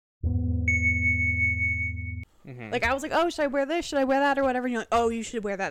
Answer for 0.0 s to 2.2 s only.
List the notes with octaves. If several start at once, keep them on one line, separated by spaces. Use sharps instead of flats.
E2 G#2 B3
C#7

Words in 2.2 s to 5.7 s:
Mm-hmm. Like I was like, "Oh, should I wear this? Should I wear that or whatever?" And you're like, "Oh, you should wear that.